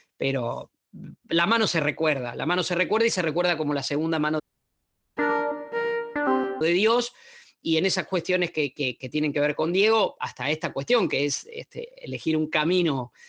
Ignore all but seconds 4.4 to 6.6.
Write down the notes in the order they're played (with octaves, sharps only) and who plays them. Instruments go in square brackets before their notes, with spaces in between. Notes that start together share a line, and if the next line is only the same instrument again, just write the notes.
[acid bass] D4 [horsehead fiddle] A#4
[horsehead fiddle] A#4
[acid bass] D4
[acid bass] C4 [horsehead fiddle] G4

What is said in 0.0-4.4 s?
pero la mano se recuerda, la mano se recuerda y se recuerda como la segunda mano